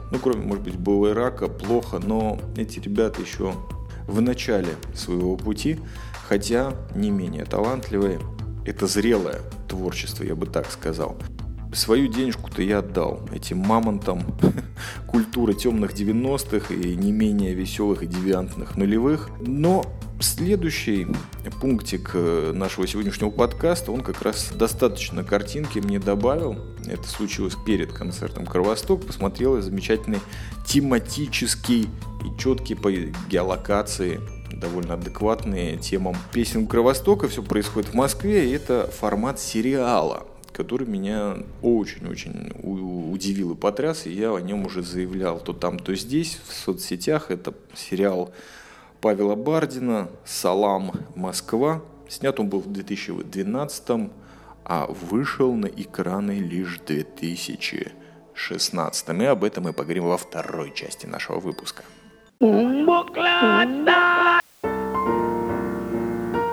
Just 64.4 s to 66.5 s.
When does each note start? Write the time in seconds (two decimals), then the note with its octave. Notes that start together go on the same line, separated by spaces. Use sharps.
64.64 C2 A4 A5
64.94 C6
65.06 A#2 F3 A#4 A#5
65.49 C2
65.92 A#2 F3
66.34 A#4 A#5